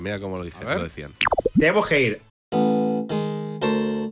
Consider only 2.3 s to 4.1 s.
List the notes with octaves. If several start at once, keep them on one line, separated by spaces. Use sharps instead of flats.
A1 B3
D#3 G#3
D2 A#4 C5 A5 C#6